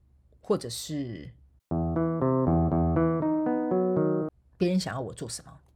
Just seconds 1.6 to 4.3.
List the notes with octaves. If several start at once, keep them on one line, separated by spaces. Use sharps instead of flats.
E2
E3
C3
E2
E2
E3
D#4
B3
F#3
D#3